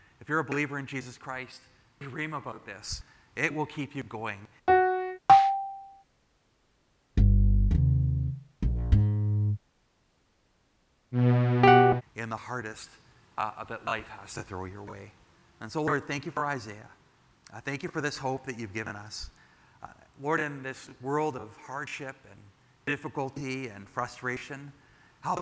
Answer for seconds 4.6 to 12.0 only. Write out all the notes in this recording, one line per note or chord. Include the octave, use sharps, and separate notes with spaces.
F#4
G5
G1
D#2 C3
A#1
G#2
B2
G4 F#5